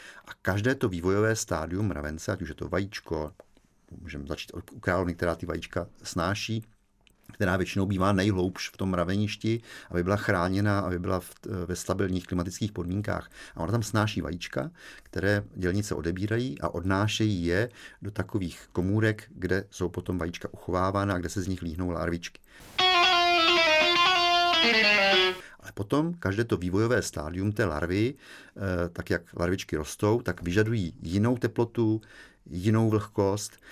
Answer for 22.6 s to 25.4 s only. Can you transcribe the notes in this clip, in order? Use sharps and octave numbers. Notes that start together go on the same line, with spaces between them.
F#4
F4
F#4
F4
E4
F4
E4
D#4
F4
F4
F#4
F4
E4
A#3
A3
G#3
G3
F#3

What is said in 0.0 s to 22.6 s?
A každé to vývojové stádium mravence, ať už je to vajíčko, můžeme začít u královny, která ty vajíčka snáší, která většinou bývá nejhloubš v tom mraveništi, aby byla chráněna, aby byla v, ve stabilních klimatických podmínkách. A ona tam snáší vajíčka, které dělnice odebírají a odnášejí je do takových komůrek, kde jsou potom vajíčka uchovávána a kde se z nich líhnou larvičky.